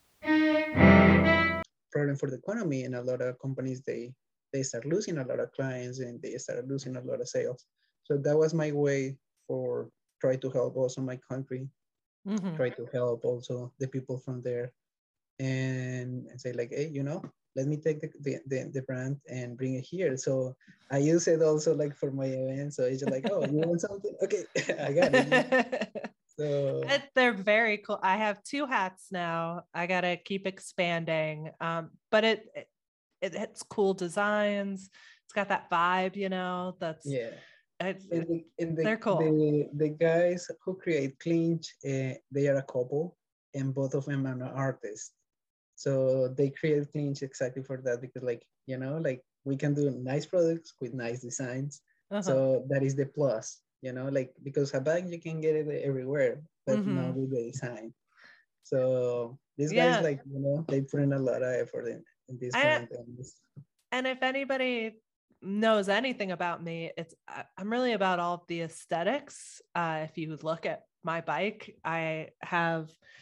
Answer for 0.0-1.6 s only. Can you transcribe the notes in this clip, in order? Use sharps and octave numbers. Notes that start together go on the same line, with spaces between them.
D#4
F2 C3 E3 G3
E4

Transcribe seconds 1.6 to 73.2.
problem for the economy and a lot of companies they they start losing a lot of clients and they start losing a lot of sales so that was my way for try to help also my country Mhm. try to help also the people from there and, and say like hey you know let me take the, the, the, the brand and bring it here so i use it also like for my event so it's just like oh you want something okay i got it so they're very cool. I have two hats now. I gotta keep expanding. Um, but it, it it it's cool designs. It's got that vibe, you know. That's yeah it- and the, and the, They're cool. the, the guys who create clinch uh, they are a couple and both of them are artists so they create clinch exactly for that because like you know like we can do nice products with nice designs uh-huh. So that is the plus, you know, like because a bag you can get it everywhere, but Mhm. not with the design. So these Yeah. guys, like you know, they put in a lot of effort in, in this I- and if anybody knows anything about me, it's I'm really about all of the aesthetics. Uh, if you look at my bike, I have